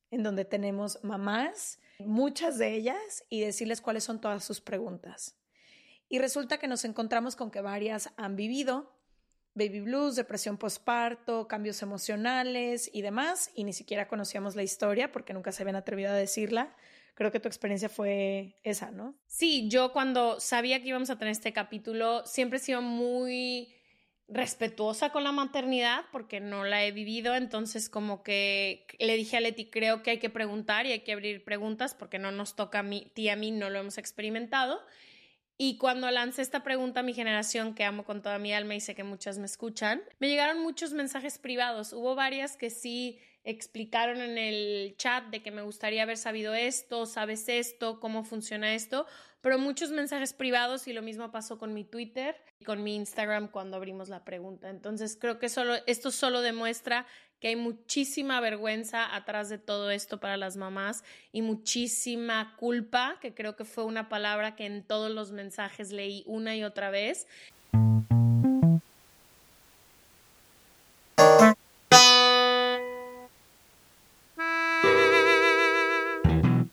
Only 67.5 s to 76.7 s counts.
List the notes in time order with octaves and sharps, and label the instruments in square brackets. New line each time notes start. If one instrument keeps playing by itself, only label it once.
[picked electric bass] A2
A#2
C4
E3
[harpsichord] D#3 D4 C#5
[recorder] A3 [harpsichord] C5
[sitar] B3
[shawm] E4
[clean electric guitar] G4 A#4 B4
[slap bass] D#2 E3
B2 E3 F#3